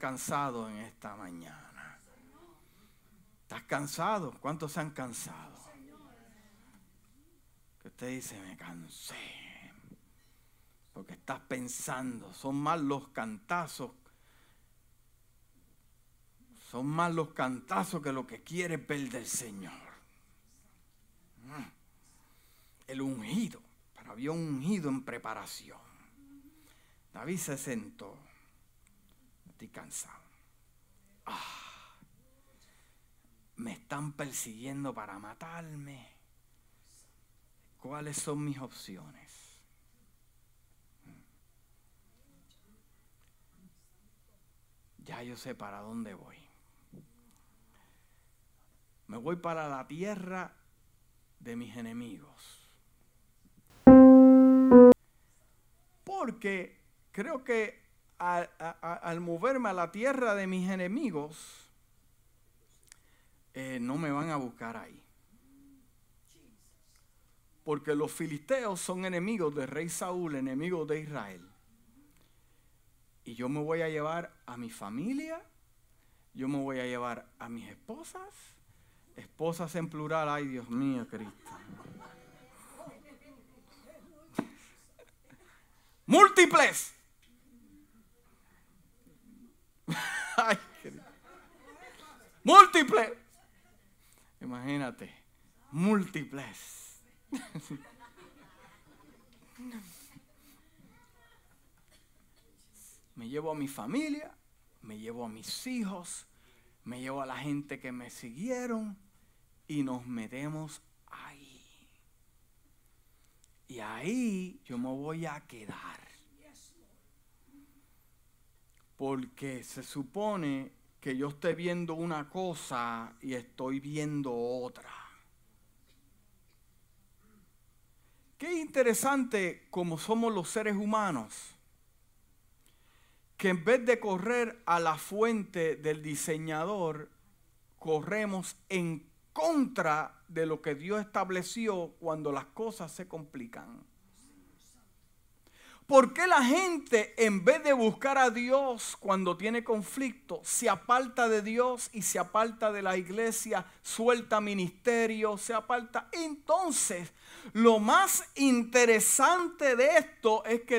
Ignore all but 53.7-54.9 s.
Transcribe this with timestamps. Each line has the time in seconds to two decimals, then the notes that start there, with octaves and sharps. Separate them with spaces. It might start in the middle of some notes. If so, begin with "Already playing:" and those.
53.87 C4
54.71 B3